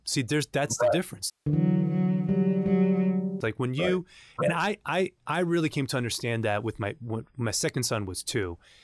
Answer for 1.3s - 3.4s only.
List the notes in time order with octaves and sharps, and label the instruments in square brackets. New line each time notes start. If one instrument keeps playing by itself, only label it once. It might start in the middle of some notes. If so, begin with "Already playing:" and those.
[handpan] D3
[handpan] E3 [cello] F#3
[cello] F#3
[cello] F#3 [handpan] G3
[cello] F#3 [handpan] G3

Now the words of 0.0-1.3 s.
See, there's that's right. the difference.